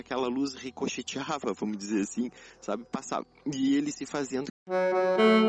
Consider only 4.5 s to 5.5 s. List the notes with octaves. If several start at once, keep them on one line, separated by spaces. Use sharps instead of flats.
F#3
F#3
A3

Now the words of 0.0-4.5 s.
aquela luz ricocheteava, vamos dizer assim, sabe, passava. E ele se fazendo